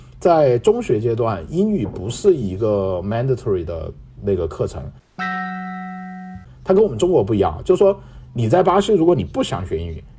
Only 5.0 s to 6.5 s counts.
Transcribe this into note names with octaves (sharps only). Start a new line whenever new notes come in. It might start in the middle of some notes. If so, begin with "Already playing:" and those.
F#3 F#5 E6 G6 A#6 B6